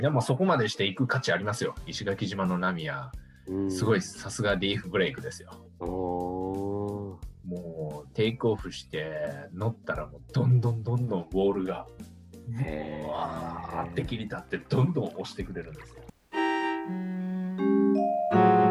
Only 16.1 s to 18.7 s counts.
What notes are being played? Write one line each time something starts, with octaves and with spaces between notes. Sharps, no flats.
E4 G4 A#5
F#3
G#3 C#4 G4
D#5 F5
A2 F3 F#3 G#4 F#5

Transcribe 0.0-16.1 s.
でもそこまでしていく価値ありますよ。石垣島の波は、うん。すごい、さすがリーフブレイクですよ。もう、テイクオフして、乗ったらもう、どんどんどんどんウォールが、へーわーって切り立って、どんどん押してくれるんですよ。